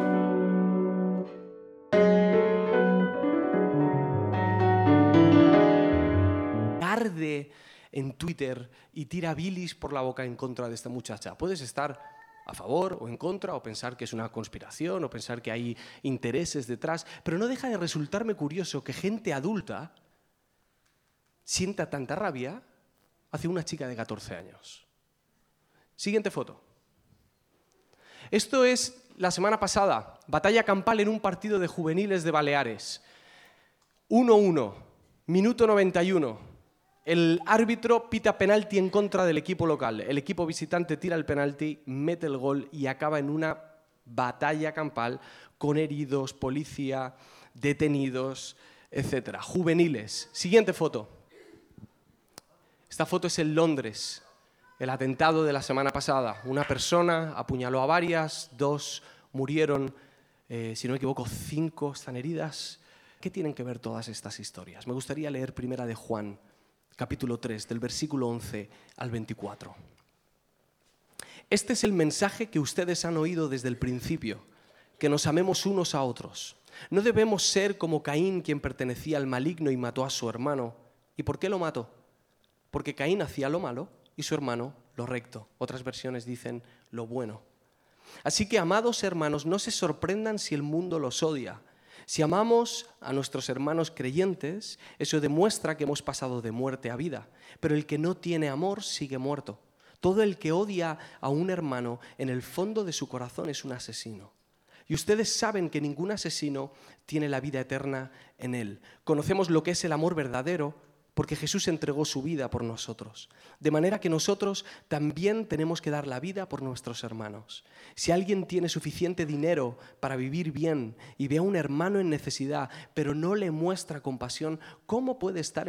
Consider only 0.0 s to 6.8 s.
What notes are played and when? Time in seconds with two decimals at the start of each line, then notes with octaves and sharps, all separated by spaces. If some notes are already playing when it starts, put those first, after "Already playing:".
Already playing: F#3 B3 D4 B4 D5
0.13 A3 A4
1.93 F#3 G#3 G#4
2.33 A3 A4
2.66 A4
2.73 B3 B4
3.00 B3 B4
3.14 C#4
3.23 D4
3.33 E4
3.43 F#4
3.53 F#3 G#3 G#4
3.73 D3
3.80 F#3 F#4
3.93 C#3
4.13 G#2
4.33 F#3 F#4
4.59 F#3 F#4
4.86 D3 D4
5.14 E3 E4
5.32 D4
5.39 E4
5.46 F#4
5.53 G#3 G#4
5.93 E2
6.13 F#2
6.53 A2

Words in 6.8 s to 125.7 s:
arde en Twitter y tira bilis por la boca en contra de esta muchacha. Puedes estar a favor o en contra, o pensar que es una conspiración, o pensar que hay intereses detrás, pero no deja de resultarme curioso que gente adulta sienta tanta rabia hacia una chica de 14 años. Siguiente foto. Esto es la semana pasada, batalla campal en un partido de juveniles de Baleares. 1-1, minuto 91. El árbitro pita penalti en contra del equipo local. El equipo visitante tira el penalti, mete el gol y acaba en una batalla campal con heridos, policía, detenidos, etc. Juveniles. Siguiente foto. Esta foto es en Londres, el atentado de la semana pasada. Una persona apuñaló a varias, dos murieron, eh, si no me equivoco, cinco están heridas. ¿Qué tienen que ver todas estas historias? Me gustaría leer primera de Juan capítulo 3, del versículo 11 al 24. Este es el mensaje que ustedes han oído desde el principio, que nos amemos unos a otros. No debemos ser como Caín, quien pertenecía al maligno y mató a su hermano. ¿Y por qué lo mató? Porque Caín hacía lo malo y su hermano lo recto. Otras versiones dicen lo bueno. Así que, amados hermanos, no se sorprendan si el mundo los odia. Si amamos a nuestros hermanos creyentes, eso demuestra que hemos pasado de muerte a vida. Pero el que no tiene amor sigue muerto. Todo el que odia a un hermano en el fondo de su corazón es un asesino. Y ustedes saben que ningún asesino tiene la vida eterna en él. Conocemos lo que es el amor verdadero porque Jesús entregó su vida por nosotros. De manera que nosotros también tenemos que dar la vida por nuestros hermanos. Si alguien tiene suficiente dinero para vivir bien y ve a un hermano en necesidad, pero no le muestra compasión, ¿cómo puede estar